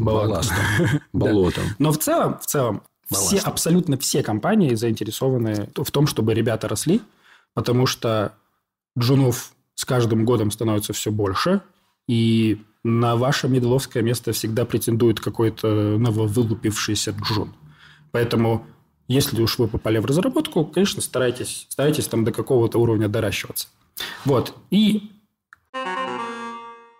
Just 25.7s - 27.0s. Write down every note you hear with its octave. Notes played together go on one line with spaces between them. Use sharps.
C4
F#3
C4
B2
A#3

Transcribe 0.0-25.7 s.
балластом, болотом. Но в целом, в целом, все, абсолютно все компании заинтересованы в том, чтобы ребята росли, потому что джунов с каждым годом становится все больше, и на ваше медловское место всегда претендует какой-то нововылупившийся джун. Поэтому, если уж вы попали в разработку, конечно, старайтесь, старайтесь там до какого-то уровня доращиваться. Вот. И